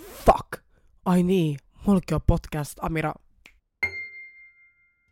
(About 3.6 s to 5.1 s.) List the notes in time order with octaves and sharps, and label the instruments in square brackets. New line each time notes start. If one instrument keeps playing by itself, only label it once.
[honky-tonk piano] C7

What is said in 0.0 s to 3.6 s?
fuck, ai niin, mullakin on podcast, Amira,